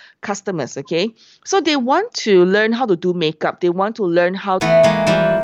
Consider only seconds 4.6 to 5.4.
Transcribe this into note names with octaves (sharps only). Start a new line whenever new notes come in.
E3 A3 B3
E3 G#3 A#3
E3 F3 G3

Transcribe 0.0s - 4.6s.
customers. Okay, so they want to learn how to do makeup, they want to learn how